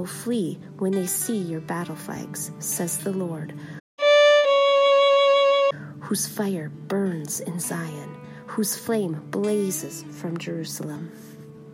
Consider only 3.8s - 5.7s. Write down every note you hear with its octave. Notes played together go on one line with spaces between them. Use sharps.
D5
C#5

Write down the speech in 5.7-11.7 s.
whose fire burns in Zion, whose flame blazes from Jerusalem.